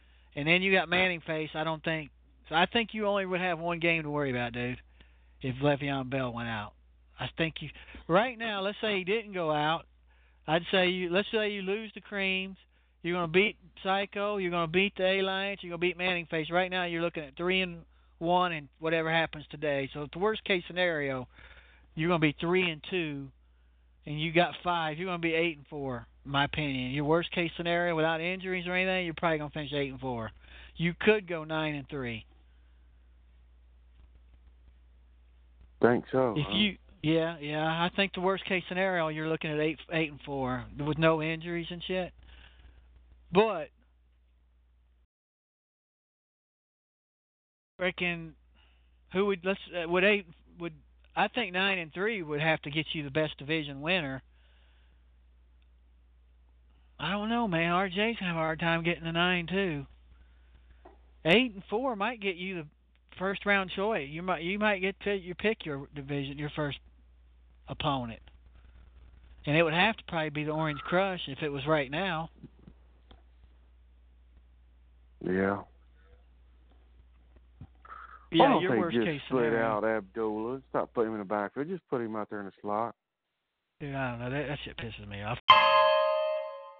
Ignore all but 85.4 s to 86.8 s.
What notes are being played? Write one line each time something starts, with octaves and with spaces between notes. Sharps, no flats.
C#5 D#5 A5 C6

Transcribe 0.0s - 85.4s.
And then you got Manning Face. I don't think so. I think you only would have one game to worry about, dude. If Le'Veon Bell went out, I think you right now. Let's say he didn't go out. I'd say you. Let's say you lose the Creams. You're gonna beat Psycho. You're gonna beat the Alliance. You're gonna beat Manning Face. Right now, you're looking at three and one, and whatever happens today. So, the worst case scenario, you're gonna be three and two, and you got five. You're gonna be eight and four. My opinion, your worst case scenario, without injuries or anything, you're probably gonna finish eight and four. You could go nine and three. Think so. If huh? you, yeah, yeah, I think the worst case scenario, you're looking at eight, eight and four with no injuries and shit. But freaking, who would let's uh, would eight would I think nine and three would have to get you the best division winner. I don't know, man. RJ's have a hard time getting a nine too. Eight and four might get you the first round choice. You might you might get to you pick your division your first opponent. And it would have to probably be the Orange Crush if it was right now. Yeah. I Yeah, don't your think worst just case split scenario. out Abdullah. Stop putting him in the backfield. Just put him out there in the slot. Dude, I don't know. That, that shit pisses me off.